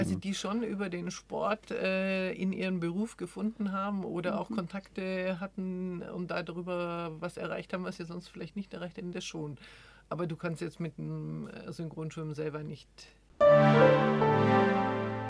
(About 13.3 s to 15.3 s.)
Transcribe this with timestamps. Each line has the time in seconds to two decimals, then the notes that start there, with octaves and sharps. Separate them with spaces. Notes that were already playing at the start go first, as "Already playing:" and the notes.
13.40 D3 A3 E4 G4 D5
13.73 A#4
13.81 C5
14.21 A2 G3 C4 G4 A4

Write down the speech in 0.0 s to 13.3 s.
Also, die schon über den Sport äh, in ihren Beruf gefunden haben oder mhm. auch Kontakte hatten und darüber was erreicht haben, was sie sonst vielleicht nicht erreicht hätten, das schon. Aber du kannst jetzt mit dem äh, Synchronschwimmen selber nicht